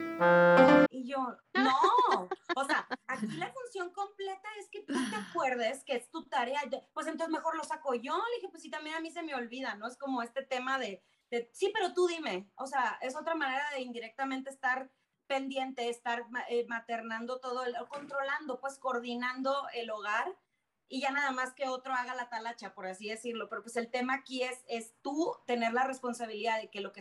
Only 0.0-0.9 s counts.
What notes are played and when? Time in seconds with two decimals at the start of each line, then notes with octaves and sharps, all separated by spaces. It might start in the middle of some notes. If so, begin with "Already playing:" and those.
Already playing: E4
0.20 F3
0.57 C4
0.67 F3 D4